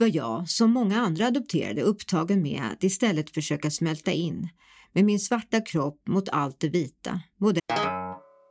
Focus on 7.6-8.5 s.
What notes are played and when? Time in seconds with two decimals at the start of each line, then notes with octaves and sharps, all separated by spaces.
7.70 A#2
7.76 G#3
7.83 F#2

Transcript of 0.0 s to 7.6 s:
var jag, som många andra adopterade, upptagen med att istället försöka smälta in med min svarta kropp mot allt det vita, både